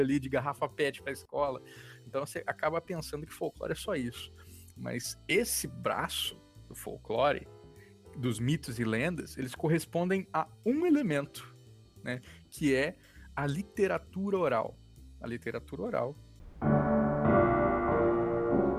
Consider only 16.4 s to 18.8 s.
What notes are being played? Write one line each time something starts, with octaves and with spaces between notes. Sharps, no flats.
D2 D3 G3 C#4
B1 A#2 G3
A#1 A#2 A#3
C#2 C#3 G3 C#4 F#4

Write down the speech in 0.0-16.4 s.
ali de garrafa PET para a escola. Então você acaba pensando que folclore é só isso. Mas esse braço do folclore, dos mitos e lendas, eles correspondem a um elemento, né? Que é a literatura oral. A literatura oral